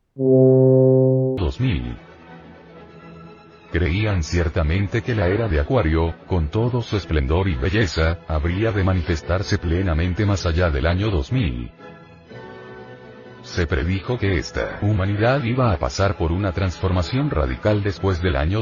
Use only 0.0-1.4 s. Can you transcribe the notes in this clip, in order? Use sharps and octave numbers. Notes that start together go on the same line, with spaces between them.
C3